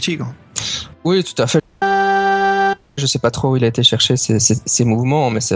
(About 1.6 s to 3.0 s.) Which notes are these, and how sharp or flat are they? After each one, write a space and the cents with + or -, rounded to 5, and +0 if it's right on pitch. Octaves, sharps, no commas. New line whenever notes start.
G3 +0 G4 +0